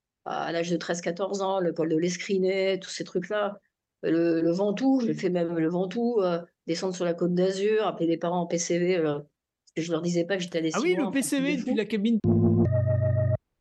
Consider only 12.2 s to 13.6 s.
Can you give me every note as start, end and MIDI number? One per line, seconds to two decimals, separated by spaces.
12.24 12.65 44
12.24 12.65 52
12.24 12.65 57
12.24 12.65 58
12.24 12.65 65
12.65 13.35 43
12.65 13.35 47
12.65 13.35 75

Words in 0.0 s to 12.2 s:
à l'âge de 13-14 ans, le col de l'Escrinet, tous ces trucs-là. Le, le Ventoux, j'ai fait même le Ventoux, descendre sur la côte d'Azur, appeler les parents en PCV. parce que je leur disais pas que j'étais allée Ah oui, le PCV depuis la cabine